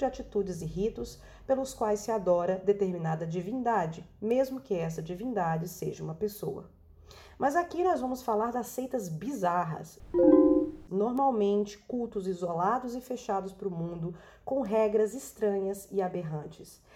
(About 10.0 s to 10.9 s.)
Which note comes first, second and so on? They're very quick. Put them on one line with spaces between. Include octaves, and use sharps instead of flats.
F4 C5 D#4 D4 F#4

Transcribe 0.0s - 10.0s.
atitudes e ritos pelos quais se adora determinada divindade, mesmo que essa divindade seja uma pessoa. Mas aqui nós vamos falar das seitas bizarras,